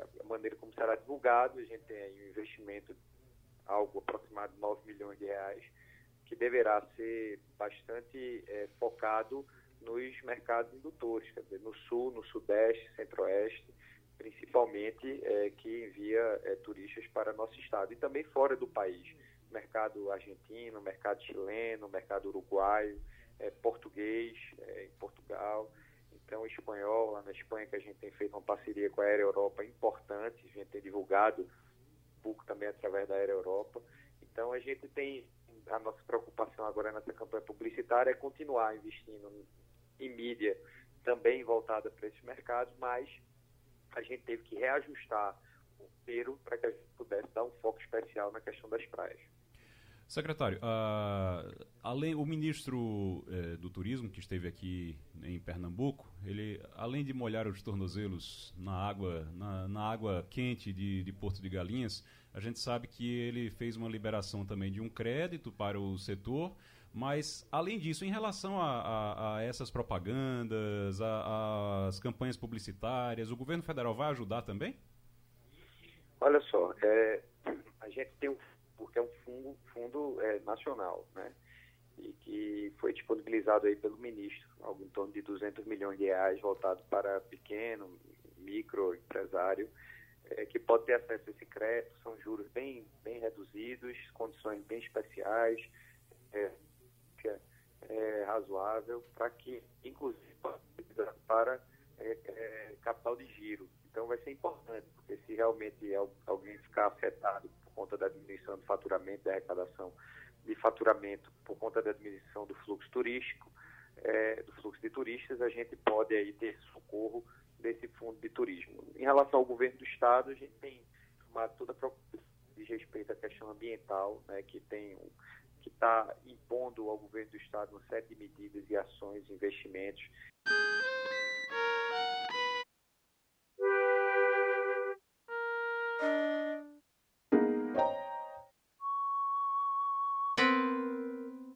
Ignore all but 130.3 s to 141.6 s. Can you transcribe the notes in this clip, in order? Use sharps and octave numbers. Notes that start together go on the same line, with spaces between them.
G#4 G6
C5
B6
A#4 C#5
F#5
B4 B5
G4 B4
A#4
D4 D#5
G#3 A#3 B3 D#4 G#4 A#4
C5 C#5 D#5 G5 A#5
C#6
B3 C4 A#4 B4